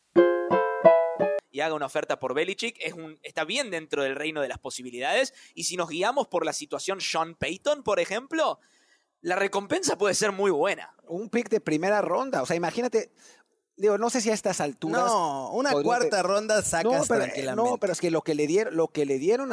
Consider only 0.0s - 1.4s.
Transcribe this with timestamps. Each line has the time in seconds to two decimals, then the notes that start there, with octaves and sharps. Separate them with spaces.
0.16 F4 G#4 C5
0.51 A4 C5 F5 B5
0.84 B4 E5 G#5 B5
1.19 G#4 D5 G#5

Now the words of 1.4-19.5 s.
y haga una oferta por Belichick, es un, está bien dentro del reino de las posibilidades. Y si nos guiamos por la situación Sean Payton, por ejemplo, la recompensa puede ser muy buena. Un pick de primera ronda. O sea, imagínate. Digo, no sé si a estas alturas. No, una cuarta ronda sacas no, pero, tranquilamente. No, pero es que lo que le dieron, lo que le dieron